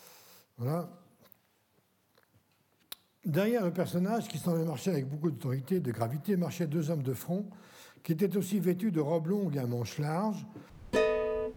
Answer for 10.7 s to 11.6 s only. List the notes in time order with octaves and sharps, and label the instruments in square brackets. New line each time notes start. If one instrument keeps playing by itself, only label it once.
[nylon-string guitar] B3 A4 D#5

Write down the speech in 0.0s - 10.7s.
voilà. Derrière le personnage qui semblait marcher avec beaucoup d'autorité, de gravité, marchaient deux hommes de front qui étaient aussi vêtus de robes longues et à manches larges,